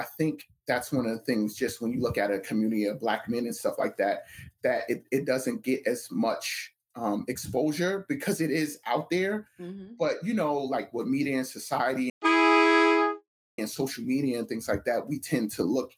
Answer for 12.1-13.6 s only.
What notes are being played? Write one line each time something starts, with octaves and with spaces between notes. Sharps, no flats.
E4 G#4